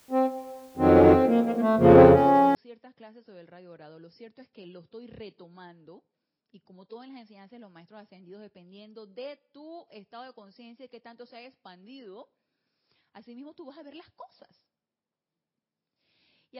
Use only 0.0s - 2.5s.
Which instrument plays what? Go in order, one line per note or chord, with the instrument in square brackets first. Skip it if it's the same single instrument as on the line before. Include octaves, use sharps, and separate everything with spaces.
[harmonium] C4
F2 D#3 F#3 C4
C#4
C4
A#3
A#3
A#3
A3
F2 C#3 F3 A#3
C4
C#4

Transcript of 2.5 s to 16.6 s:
ciertas clases sobre el rayo dorado. Lo cierto es que lo estoy retomando y como todo en las enseñanzas los maestros ascendidos, dependiendo de tu estado de conciencia y que tanto se haya expandido, así mismo tú vas a ver las cosas. Y